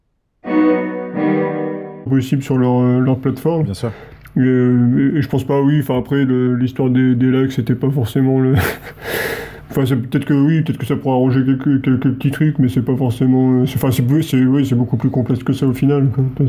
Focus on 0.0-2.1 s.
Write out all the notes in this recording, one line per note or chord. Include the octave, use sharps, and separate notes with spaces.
F#3 B3 D#4 F#4
D#3 G3 B3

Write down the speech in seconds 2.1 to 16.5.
possible sur leur, euh, leur plateforme. Bien sûr. Et, euh, et je pense pas, oui, enfin après, l'histoire des, des likes, c'était pas forcément le. Enfin, peut-être que oui, peut-être que ça pourra arranger quelques, petits trucs, mais c'est pas forcément. euh, Enfin, c'est c'est beaucoup plus complexe que ça au final.